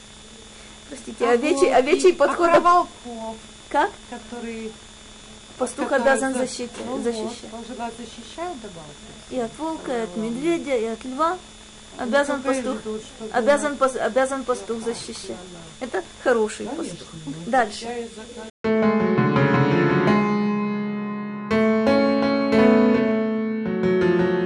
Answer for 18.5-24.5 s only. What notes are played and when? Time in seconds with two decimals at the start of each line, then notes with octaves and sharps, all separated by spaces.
18.64 A3
18.82 G#3
19.00 F#3
19.18 D3
19.36 C#3
19.54 D3
19.71 F3
19.90 F#3
20.07 G#3
21.51 A3
21.87 C#4
22.22 C#4
22.52 A3
22.58 B3
22.94 A3
23.66 F#3
23.83 F#3
24.01 F3
24.19 F#3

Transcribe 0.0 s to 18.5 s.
Простите, овечий, овечий а подход... Как? Который... Пастуха должен защитить, ну, защищать. Он же вас защищает, добавок. И от волка, и от медведя, и от льва. Ну, обязан пастух, ждут, обязан, пас, обязан пастух защищать. Это хороший Конечно, пастух. Дальше.